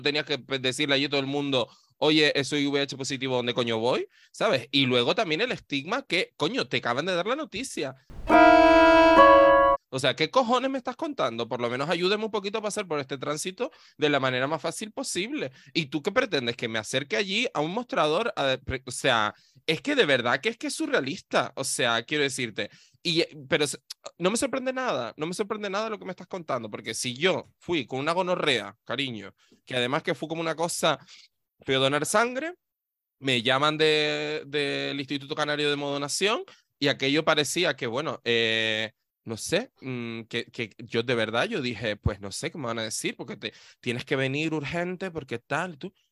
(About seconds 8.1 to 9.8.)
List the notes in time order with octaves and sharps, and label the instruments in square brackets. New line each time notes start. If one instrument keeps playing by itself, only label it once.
[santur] D#4 A#4 F5 [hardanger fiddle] E4
[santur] C#5 B5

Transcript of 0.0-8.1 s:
tenías que decirle allí a todo el mundo, oye, soy VIH positivo, ¿dónde coño voy? ¿Sabes? Y luego también el estigma que, coño, te acaban de dar la noticia.